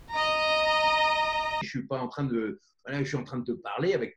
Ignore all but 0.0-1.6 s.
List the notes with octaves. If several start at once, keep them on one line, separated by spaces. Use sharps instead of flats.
D#5 A#5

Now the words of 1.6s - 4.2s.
je suis pas en train de, voilà, je suis en train de te parler avec